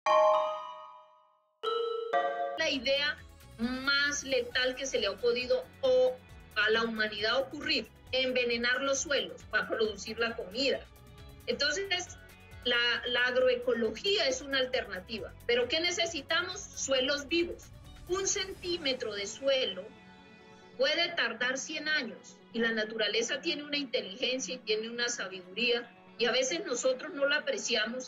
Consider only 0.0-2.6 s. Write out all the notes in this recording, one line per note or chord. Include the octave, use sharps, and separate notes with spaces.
D#5 G#5 A5 C6 C#6
B5 D#6
A4 A#4 E6
C#5 F5 D6